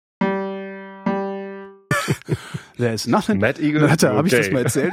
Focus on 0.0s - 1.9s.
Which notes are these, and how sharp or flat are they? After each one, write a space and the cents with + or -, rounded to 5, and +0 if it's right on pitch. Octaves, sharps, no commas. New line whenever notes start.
G3 -15
G3 +0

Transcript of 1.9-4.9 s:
There is nothing. Matt Eagle, Dann hat er, you're habe ich das mal erzählt?